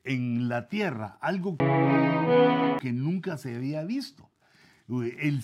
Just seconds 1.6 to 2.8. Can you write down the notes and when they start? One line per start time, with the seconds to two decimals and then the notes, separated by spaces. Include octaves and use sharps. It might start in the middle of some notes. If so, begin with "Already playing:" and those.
Already playing: C#3 E3
1.84 D#4
2.26 C#3 E3 B3